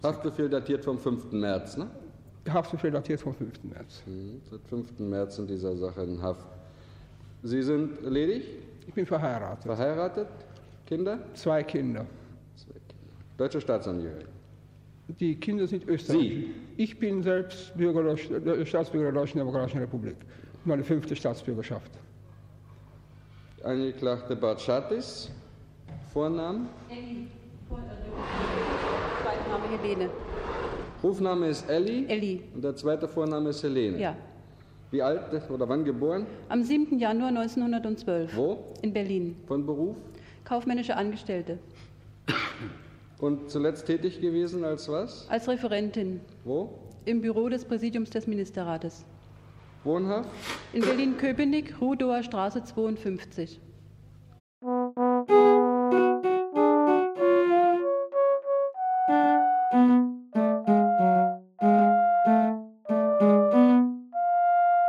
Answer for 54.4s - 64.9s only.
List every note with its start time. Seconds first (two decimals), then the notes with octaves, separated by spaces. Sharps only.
54.65 B3
54.97 B3
55.29 B3 G#4
55.92 F#4
56.24 F#4
56.55 D4 G#4
56.87 F#4
57.18 F4 C#5
57.50 F5
57.82 C#5
58.14 C#5
58.45 C#5
58.77 F#5
59.09 D4
59.72 B3
60.35 A3 D5
60.67 G#3 F5
60.99 F#3
61.62 G#3 F5
62.25 A3
62.88 A3 D5
63.20 G#3
63.52 B3
64.15 F5